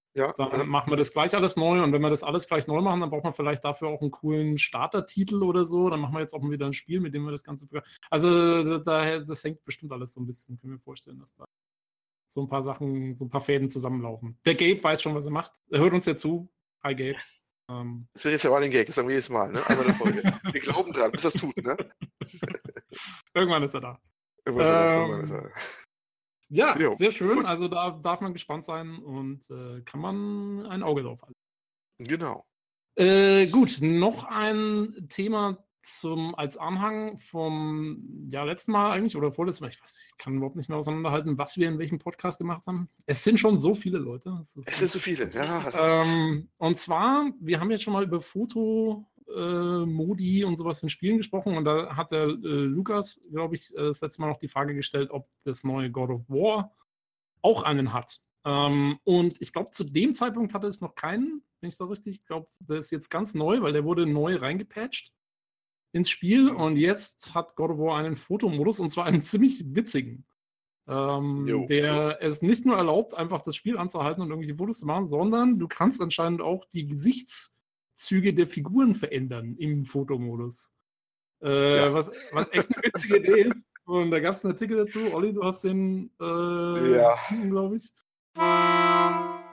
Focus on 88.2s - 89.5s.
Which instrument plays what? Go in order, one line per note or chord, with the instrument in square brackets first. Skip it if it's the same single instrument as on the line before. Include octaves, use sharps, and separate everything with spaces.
[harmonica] F3 E4